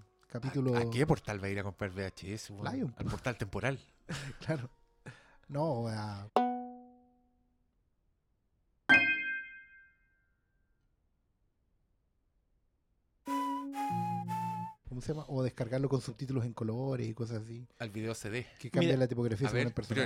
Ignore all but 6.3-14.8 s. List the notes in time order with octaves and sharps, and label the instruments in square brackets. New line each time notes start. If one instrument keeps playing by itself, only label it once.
[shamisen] B3
[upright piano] G6 C7 D#7
[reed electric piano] C#4 [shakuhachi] B5
[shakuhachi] G#5
[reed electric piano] A#2 F3
[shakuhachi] A5